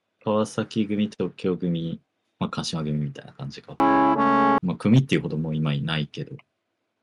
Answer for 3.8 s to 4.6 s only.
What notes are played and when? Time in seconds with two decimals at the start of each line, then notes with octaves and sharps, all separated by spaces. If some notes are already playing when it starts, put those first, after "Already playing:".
Already playing: C#3 G#3 C#4 E4
4.16 A3 C#4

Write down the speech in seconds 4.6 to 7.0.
まあ組っていうほどもう今いないけど、